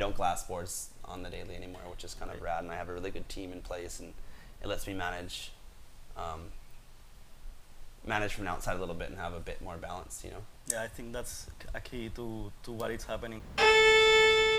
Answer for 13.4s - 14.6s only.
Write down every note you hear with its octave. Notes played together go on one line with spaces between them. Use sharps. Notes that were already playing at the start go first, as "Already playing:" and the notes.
A4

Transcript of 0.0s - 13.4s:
don't glass boards on the daily anymore, which is kind of rad, and I have a really good team in place, and it lets me manage um, manage from the outside a little bit and have a bit more balance. You know? Yeah, I think that's a key to, to what is happening.